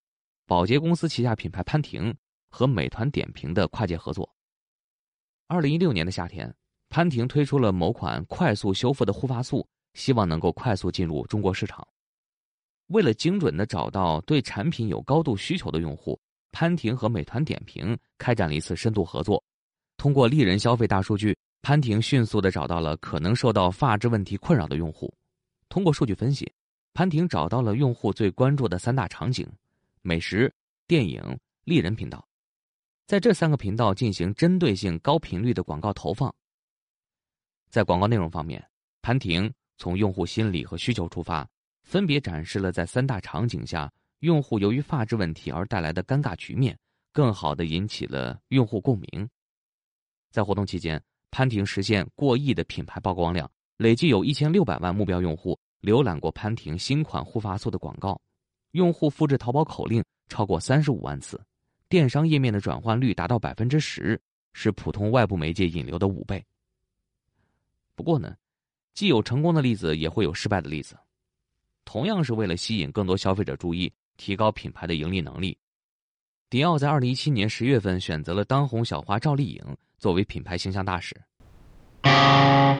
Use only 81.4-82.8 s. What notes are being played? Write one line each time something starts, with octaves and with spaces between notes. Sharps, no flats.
C#3 G4